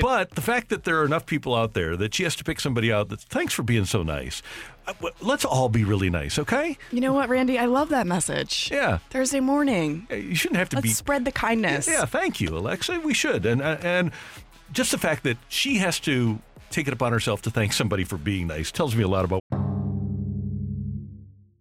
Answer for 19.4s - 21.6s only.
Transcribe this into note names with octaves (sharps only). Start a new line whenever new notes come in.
C#2 G2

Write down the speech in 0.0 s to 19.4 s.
But the fact that there are enough people out there that she has to pick somebody out that thanks for being so nice. Uh, Let's all be really nice, okay? You know what, Randy? I love that message. Yeah. Thursday morning. You shouldn't have to Let's be. spread the kindness. Yeah, thank you, Alexa. We should, and uh, and just the fact that she has to take it upon herself to thank somebody for being nice tells me a lot about